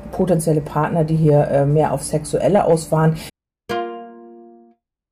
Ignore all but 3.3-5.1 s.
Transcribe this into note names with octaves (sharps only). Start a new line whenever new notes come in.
A#3 F4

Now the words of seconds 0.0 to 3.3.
potenzielle Partner, die hier mehr auf sexuelle aus waren,